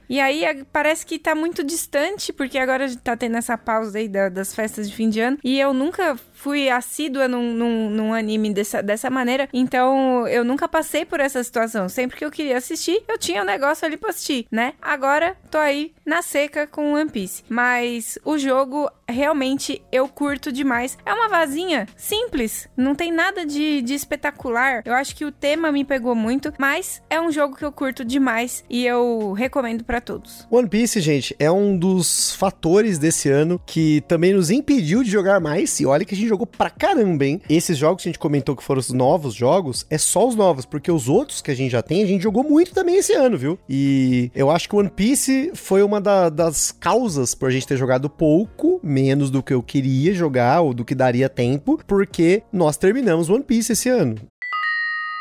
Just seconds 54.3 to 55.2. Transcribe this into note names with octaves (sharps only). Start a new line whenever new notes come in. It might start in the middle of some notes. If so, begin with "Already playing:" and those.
B6
D#6
A#6